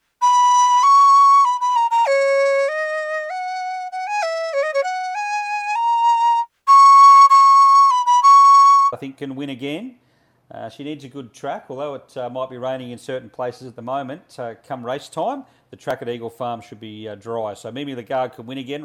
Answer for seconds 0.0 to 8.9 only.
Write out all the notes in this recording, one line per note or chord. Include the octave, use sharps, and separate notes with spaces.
B5
C#6
B5
B5
A#5
A#5
C#5
D#5
F#5
F#5
G#5
E5
C#5
D#5
C#5
F#5
G#5
A#5
C#6
C#6
B5
B5
C#6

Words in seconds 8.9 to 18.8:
I think can win again. Uh, she needs a good track, although it uh, might be raining in certain places at the moment. Uh, come race time, the track at Eagle Farm should be uh, dry. So Mimi Lagarde can win again.